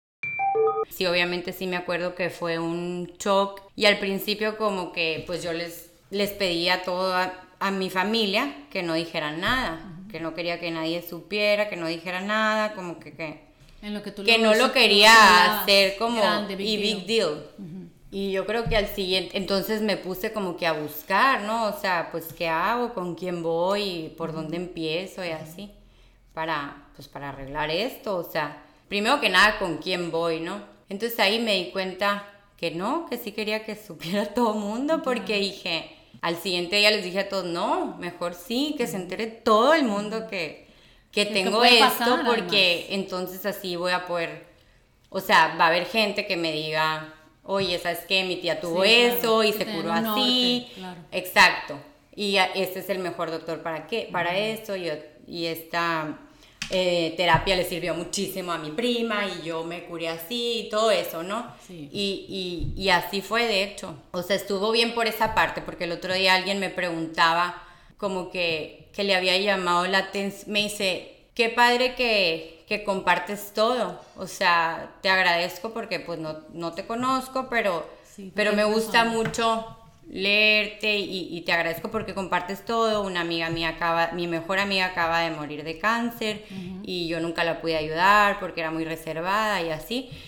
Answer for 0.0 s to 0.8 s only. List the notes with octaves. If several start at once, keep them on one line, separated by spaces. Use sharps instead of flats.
D7
G5
A4
D#6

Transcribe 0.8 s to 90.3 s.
Sí, obviamente sí me acuerdo que fue un shock y al principio como que pues yo les, les pedía todo a, mi familia que no dijeran nada, que no quería que nadie supiera, que no dijera nada, como que... que en lo que, tú que no lo quería hacer como y big deal. Y yo creo que al siguiente, entonces me puse como que a buscar, ¿no? O sea, pues qué hago, con quién voy, por dónde empiezo y así, para, pues para arreglar esto, o sea, primero que nada con quién voy, ¿no? Entonces ahí me di cuenta que no, que sí quería que supiera todo el mundo, porque dije, al siguiente día les dije a todos, no, mejor sí, que se entere todo el mundo que, que tengo esto, porque entonces así voy a poder, o sea, va a haber gente que me diga, oye, ¿sabes qué? Mi tía tuvo eso y se curó así. Exacto. Y este es el mejor doctor para qué, para esto y, y esta eh, terapia le sirvió muchísimo a mi prima y yo me curé así y todo eso, ¿no? Sí. Y, y, y así fue de hecho. O sea, estuvo bien por esa parte porque el otro día alguien me preguntaba como que, que le había llamado la atención, me dice, qué padre que, que, compartes todo. O sea, te agradezco porque pues no, no te conozco, pero, pero me gusta mucho leerte y, te agradezco porque compartes todo. Una amiga mía acaba, mi mejor amiga acaba de morir de cáncer y yo nunca la pude ayudar porque era muy reservada y así.